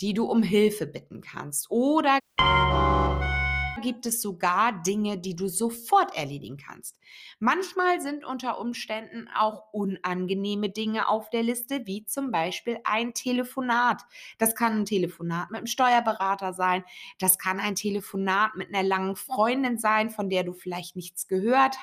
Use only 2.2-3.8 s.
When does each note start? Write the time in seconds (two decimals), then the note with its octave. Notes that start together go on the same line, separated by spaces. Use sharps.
2.39 C#2 F#3 A#4 C6
2.69 G2 E3 F#3
3.21 F#5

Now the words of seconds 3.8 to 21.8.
gibt es sogar Dinge, die du sofort erledigen kannst? Manchmal sind unter Umständen auch unangenehme Dinge auf der Liste, wie zum Beispiel ein Telefonat. Das kann ein Telefonat mit einem Steuerberater sein. Das kann ein Telefonat mit einer langen Freundin sein, von der du vielleicht nichts gehört